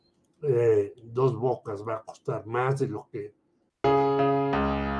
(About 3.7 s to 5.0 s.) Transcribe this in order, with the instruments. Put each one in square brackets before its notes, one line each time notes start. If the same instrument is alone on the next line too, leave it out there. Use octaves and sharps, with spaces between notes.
[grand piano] C#3 G#4
C#3
C#2